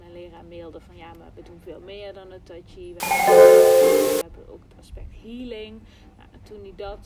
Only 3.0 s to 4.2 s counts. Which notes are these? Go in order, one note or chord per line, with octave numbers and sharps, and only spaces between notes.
A5
G5
F#5
F#4 A4 C5 D#5
D4 G4 A#4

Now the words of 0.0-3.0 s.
mijn leraar mailde van ja, maar we doen veel meer dan het touchy. We